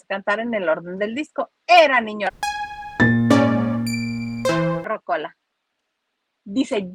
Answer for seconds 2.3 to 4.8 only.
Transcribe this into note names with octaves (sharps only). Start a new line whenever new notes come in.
G#5
A#2 A6
G#2 C#4 D5
D7
E3 C5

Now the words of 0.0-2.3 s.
Cantar en el orden del disco. Era niño